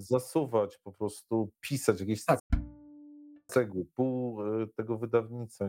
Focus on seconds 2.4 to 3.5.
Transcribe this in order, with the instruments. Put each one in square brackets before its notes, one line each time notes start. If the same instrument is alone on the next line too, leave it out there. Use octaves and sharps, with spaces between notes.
[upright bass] D4